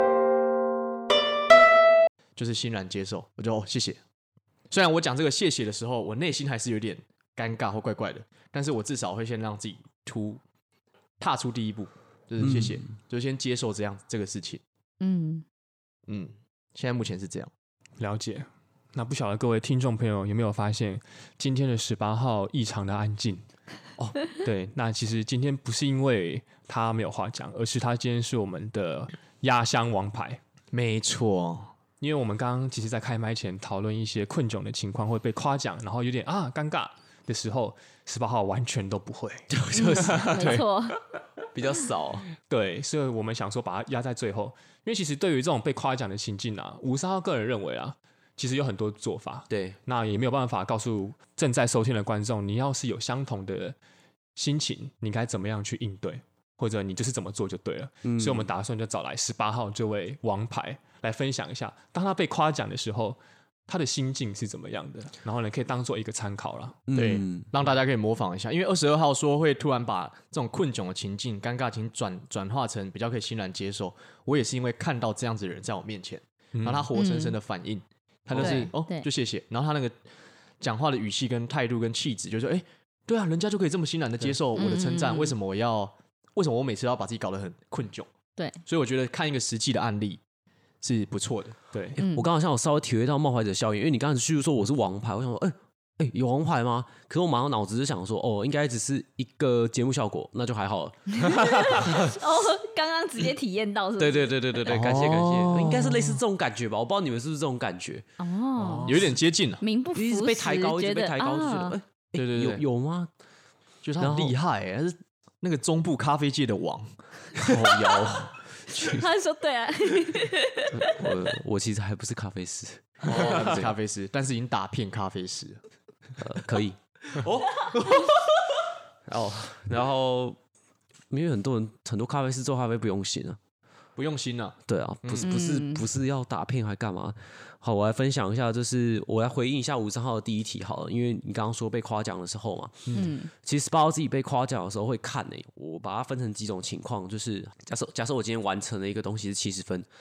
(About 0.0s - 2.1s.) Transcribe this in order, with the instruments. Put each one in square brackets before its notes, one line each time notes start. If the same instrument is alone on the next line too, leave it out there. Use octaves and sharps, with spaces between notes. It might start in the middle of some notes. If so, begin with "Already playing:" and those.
Already playing: [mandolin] A#3 G4 C5
D5
E5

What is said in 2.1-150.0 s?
就是欣然接受，我就哦谢谢。虽然我讲这个谢谢的时候，我内心还是有点尴尬或怪怪的，但是我至少会先让自己突踏出第一步，就是谢谢，嗯、就先接受这样这个事情。嗯嗯，现在目前是这样，了解。那不晓得各位听众朋友有没有发现，今天的十八号异常的安静哦？对，那其实今天不是因为他没有话讲，而是他今天是我们的压箱王牌。没错，因为我们刚刚其实，在开麦前讨论一些困窘的情况，会被夸奖，然后有点啊尴尬的时候，十八号完全都不会， 就是没错，比较少。对，所以我们想说把它压在最后，因为其实对于这种被夸奖的情境啊，五十号个人认为啊。其实有很多做法，对，那也没有办法告诉正在收听的观众，你要是有相同的心情，你该怎么样去应对，或者你就是怎么做就对了。嗯，所以我们打算就找来十八号这位王牌来分享一下，当他被夸奖的时候，他的心境是怎么样的，然后呢，可以当做一个参考了，对，嗯，让大家可以模仿一下。因为二十二号说会突然把这种困窘的情境、尴尬情转转化成比较可以欣然接受，我也是因为看到这样子的人在我面前，然后他活生生的反应。嗯他就是哦，就谢谢。然后他那个讲话的语气跟态度跟气质，就是说，哎，对啊，人家就可以这么欣然的接受我的称赞，为什么我要？为什么我每次都要把自己搞得很困窘？对，所以我觉得看一个实际的案例是不错的。对，我刚好像有稍微体会到冒牌者效应，因为你刚才叙述说我是王牌，我想说，哎。欸、有王牌吗？可是我马上脑子就想说，哦，应该只是一个节目效果，那就还好了。哦，刚刚直接体验到是不是？对对对对对对，感谢感谢，应该是类似这种感觉吧？我不知道你们是不是这种感觉？哦，有一点接近了，名不符实，被抬高，一直被抬高，就觉得，哎，对对对，有有吗？就是他厉害，还是那个中部咖啡界的王？有，他说对啊。我我其实还不是咖啡师，还不是咖啡师， 但是已经打遍咖啡师。呃，可以。哦，然后然后，因为很多人很多咖啡师做咖啡不用心啊，不用心啊，对啊，不是不是不是要打片还干嘛？好，我来分享一下，就是我来回应一下吴三号的第一题好了，因为你刚刚说被夸奖的时候嘛，嗯，其实十八号自己被夸奖的时候会看呢、欸，我把它分成几种情况，就是假设假设我今天完成了一个东西是七十分，